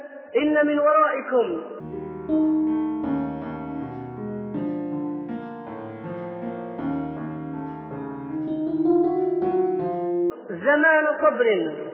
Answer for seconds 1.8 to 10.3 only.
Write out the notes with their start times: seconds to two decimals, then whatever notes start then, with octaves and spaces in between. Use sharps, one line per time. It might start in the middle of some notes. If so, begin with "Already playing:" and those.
Already playing: D#2 F#3
1.92 G3
2.29 A3 D#4
2.67 A3
3.03 D#2 C#4
3.42 D#2
3.79 B2
4.17 G#3
4.54 F3 D4
4.91 D3
5.29 A#3
5.67 A2
6.04 F3
6.42 A#3
6.78 D#2 C#4
7.16 D#2
7.53 A3
7.91 C#3
8.30 D#3
8.48 D#4
8.67 D#3 E4
8.85 F4
9.04 E4 F#4
9.42 F#3 F#4
9.79 F3 F4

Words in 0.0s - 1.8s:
إن من ورائكم